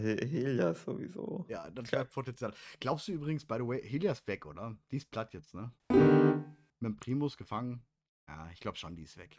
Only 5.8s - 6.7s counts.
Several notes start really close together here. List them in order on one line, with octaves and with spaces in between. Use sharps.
B3 G4 D3 D#3